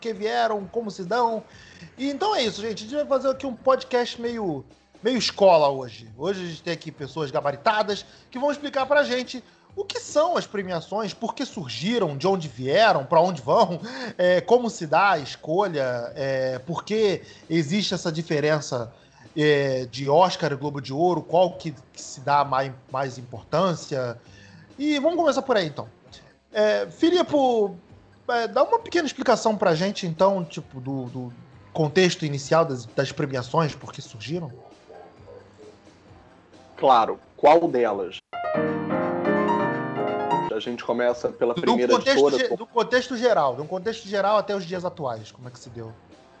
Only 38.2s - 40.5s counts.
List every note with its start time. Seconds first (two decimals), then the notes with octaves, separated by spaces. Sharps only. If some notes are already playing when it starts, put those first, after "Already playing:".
38.33 F5
38.44 D#5
38.54 G2 D#3 A#3 D5
38.89 C2 A#2 F3 C4 D#4
39.24 G#2 F3 G#3 D4 D5
39.36 C6
39.48 A#5
39.59 C3 D#3 A#3 D5
39.95 A#2 G#3 C4 D#4 F5
40.07 F5
40.19 G#5
40.31 D3 F3 A#5